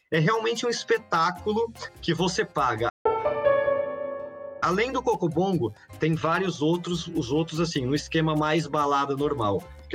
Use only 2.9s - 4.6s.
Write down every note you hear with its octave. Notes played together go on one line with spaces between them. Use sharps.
A4
D5
C#5
C#5